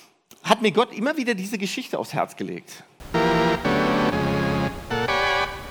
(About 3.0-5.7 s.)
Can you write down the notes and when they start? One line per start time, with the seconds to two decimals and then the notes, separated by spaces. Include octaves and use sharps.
3.14 E3 F3 A#3 G4 A#4
3.65 D3 F#3 A3 B3 C#4 G4
4.12 F2 C#3 G#3
4.91 A#2 A4 F#5
5.08 G4 C#5 D5 F#5 G#5 B5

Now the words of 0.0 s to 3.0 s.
hat mir Gott immer wieder diese Geschichte aufs Herz gelegt.